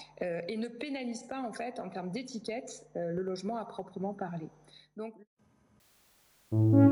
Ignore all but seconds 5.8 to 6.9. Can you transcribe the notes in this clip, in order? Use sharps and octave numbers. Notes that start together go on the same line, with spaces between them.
A2
C#4